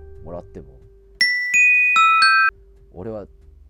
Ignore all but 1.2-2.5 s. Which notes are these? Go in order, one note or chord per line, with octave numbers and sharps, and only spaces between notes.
B6
D#7
E6
G6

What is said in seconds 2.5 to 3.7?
俺は